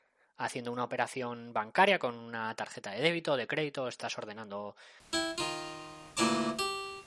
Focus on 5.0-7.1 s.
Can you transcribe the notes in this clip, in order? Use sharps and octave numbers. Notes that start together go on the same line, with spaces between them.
E4 G5
D#3 F4
D2 A#2 E3 D5 A5 D6
G4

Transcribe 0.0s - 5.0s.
haciendo una operación bancaria con una tarjeta de débito, de crédito, estás ordenando